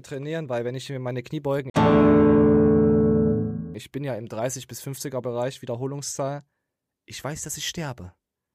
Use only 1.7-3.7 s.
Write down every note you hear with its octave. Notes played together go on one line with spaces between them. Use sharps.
E2 A2 D3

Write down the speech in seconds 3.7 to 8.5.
ich bin ja im 30 bis 50er Bereich Wiederholungszahl, ich weiß, dass ich sterbe.